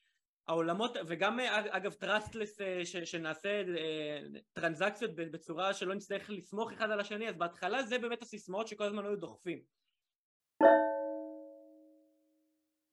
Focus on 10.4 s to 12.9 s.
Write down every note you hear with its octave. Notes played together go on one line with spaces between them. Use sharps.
D#4 C#5 E5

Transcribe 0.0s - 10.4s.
והעולמות, וגם אגב trustless שנעשה טרנזקציות בצורה שלא נצטרך לסמוך אחד על השני, אז בהתחלה זה באמת הסיסמאות שכל הזמן היו דוחפים.